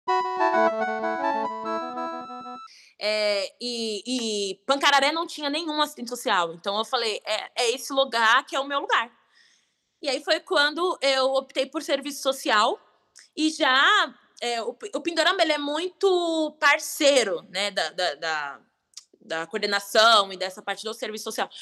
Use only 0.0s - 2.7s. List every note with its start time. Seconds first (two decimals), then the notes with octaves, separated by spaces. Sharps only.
0.08 F#4 B5
0.24 F#4
0.39 E4 A5
0.53 A3 F#5
0.66 A3 E5
0.80 F#5
0.87 A3
1.02 E4 F#5
1.18 C#4
1.23 A5
1.34 A3
1.44 A3 B5
1.65 E4 E6
1.81 B3
1.96 E4 E6
2.12 B3
2.28 B3
2.44 B3